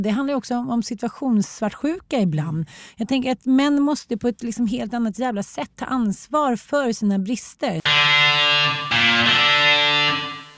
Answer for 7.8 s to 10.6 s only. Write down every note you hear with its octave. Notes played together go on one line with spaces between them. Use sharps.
D3
A#2
D3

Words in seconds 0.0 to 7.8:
Det handlar ju också om, om situationssvartsjuka ibland. Jag tänker att män måste på ett liksom helt annat jävla sätt ta ansvar för sina brister.